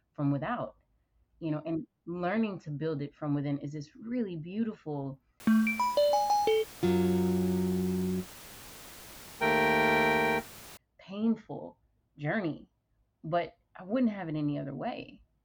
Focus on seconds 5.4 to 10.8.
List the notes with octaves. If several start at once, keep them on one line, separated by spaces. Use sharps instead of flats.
A3
D7
B5
D5
G#5
G#5
A4
F#2 F#3 F4
D#2 A3 A#4 G5